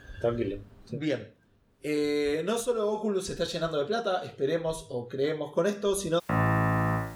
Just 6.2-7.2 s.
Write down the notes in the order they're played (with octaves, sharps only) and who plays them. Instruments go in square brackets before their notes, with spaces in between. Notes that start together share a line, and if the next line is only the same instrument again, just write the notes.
[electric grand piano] A1